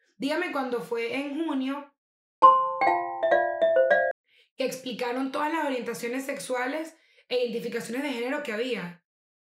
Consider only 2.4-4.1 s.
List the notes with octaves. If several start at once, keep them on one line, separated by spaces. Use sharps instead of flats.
C5 A5 C6
G5
F4 F5 A5
E5
F4 D5 F5
E5
C5
D5 F5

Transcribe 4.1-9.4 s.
que explicaron todas las orientaciones sexuales e identificaciones de género que había.